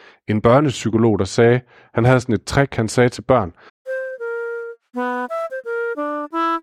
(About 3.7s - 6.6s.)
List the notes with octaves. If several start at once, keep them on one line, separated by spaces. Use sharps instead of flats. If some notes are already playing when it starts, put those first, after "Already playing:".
C5
A#4
B3
E5
C5
A#4
D4
E4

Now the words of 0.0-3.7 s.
en børnepsykolog, der sagde, han havde sådan et trick, han sagde til børn,